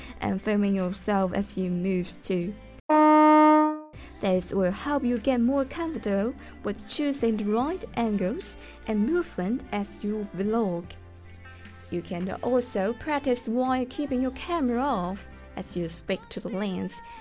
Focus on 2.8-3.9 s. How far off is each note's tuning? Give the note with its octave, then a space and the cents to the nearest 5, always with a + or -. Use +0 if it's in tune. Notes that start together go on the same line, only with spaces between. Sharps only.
D#4 -30